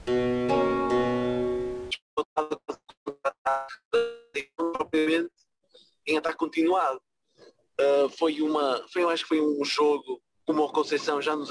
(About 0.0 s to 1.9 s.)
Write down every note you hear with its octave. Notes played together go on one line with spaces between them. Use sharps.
B2
A#3 C#4
B2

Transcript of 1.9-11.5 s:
propriamente em ataque continuado. Uh, foi uma, foi, eu acho que foi um jogo como o Conceição já nos